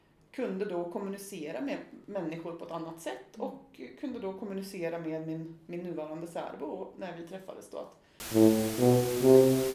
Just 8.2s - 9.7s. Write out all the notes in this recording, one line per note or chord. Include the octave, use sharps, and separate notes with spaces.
A2
B2
C3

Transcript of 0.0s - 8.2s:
kunde då kommunicera med människor på ett annat sätt Mm. och kunde då kommunicera med min, min nuvarande särbo när vi träffades då att